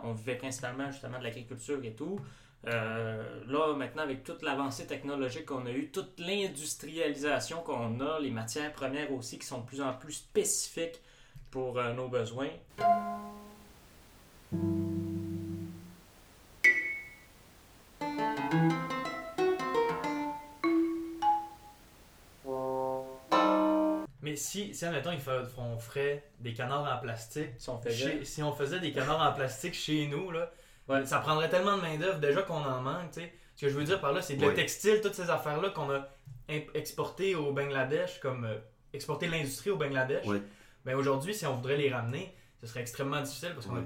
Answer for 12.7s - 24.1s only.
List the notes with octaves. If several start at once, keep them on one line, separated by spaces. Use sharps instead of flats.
G#3 F5
G2 F3 E4
B6 C#7
D4
A3
C#3
E3
C4
C4
E5
F#4
C4
A#4
F2
D4
E4
G#5
C3
F3 G3 D#4 A4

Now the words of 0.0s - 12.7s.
On vivait principalement justement de l'agriculture et tout. Euh, là, maintenant, avec toute l'avancée technologique qu'on a eue, toute l'industrialisation qu'on a, les matières premières aussi qui sont de plus en plus spécifiques pour euh, nos besoins,